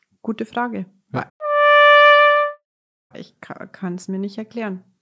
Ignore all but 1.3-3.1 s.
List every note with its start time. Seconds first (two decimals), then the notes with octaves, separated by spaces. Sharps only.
1.43 D5